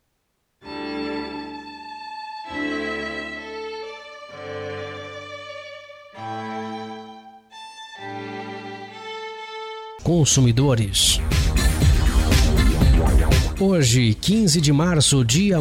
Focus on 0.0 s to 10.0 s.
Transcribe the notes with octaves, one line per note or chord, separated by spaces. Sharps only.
D2 D3 G3 E4 A5
A5
D2 D3 C4 E4 E5
A4
D5
G2 D3 C4
A2 A3 E4 G5
A5
A2 G3 D4 G4
A4
A4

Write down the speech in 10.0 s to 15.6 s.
consumidores. Hoje, 15 de março, Dia